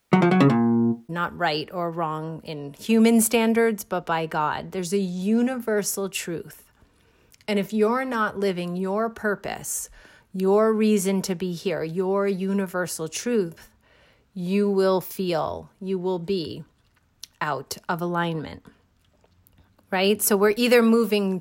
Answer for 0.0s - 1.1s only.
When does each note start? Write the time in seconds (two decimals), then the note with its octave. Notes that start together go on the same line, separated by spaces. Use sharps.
0.13 F#3
0.22 F3
0.31 F#3
0.40 C#3
0.50 A#2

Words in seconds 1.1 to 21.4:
not right or wrong in human standards, but by God. There's a universal truth. And if you're not living your purpose, your reason to be here, your universal truth, you will feel, you will be out of alignment. Right? So we're either moving